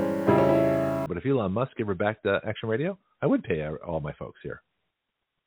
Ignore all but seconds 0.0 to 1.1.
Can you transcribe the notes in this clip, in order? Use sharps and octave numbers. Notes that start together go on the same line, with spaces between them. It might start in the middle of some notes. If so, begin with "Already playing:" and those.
Already playing: G2 E3 G#3 C#4 C5
F2 C#3 G3 E4
C#4
E4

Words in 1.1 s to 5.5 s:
But if Elon Musk ever back to Action Radio, I would pay all my folks here.